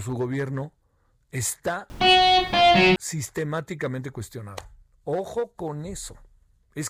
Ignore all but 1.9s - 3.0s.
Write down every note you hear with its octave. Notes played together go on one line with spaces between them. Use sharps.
F#4
F4
F#3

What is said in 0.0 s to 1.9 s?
su gobierno está